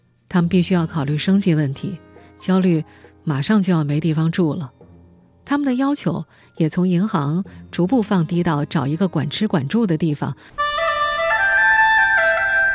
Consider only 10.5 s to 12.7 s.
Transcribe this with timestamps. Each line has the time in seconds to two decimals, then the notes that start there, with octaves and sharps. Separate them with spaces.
10.59 D5
10.78 E5
10.88 D5
11.18 E5
11.31 A5
11.38 G5
11.58 A5
11.78 A5
11.98 G5
12.18 E5
12.38 G5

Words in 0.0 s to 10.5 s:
他们必须要考虑生计问题，焦虑马上就要没地方住了。他们的要求也从银行逐步放低到找一个管吃管住的地方，